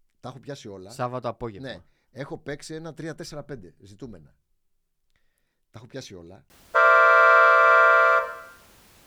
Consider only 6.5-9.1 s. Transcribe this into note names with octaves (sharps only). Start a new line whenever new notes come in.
A#4 C5 D5 E5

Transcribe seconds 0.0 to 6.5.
Τα έχω πιάσει όλα. Σάββατο απόγευμα. Ναι, έχω παίξει ένα 3-4-5 ζητούμενα. Τα έχω πιάσει όλα.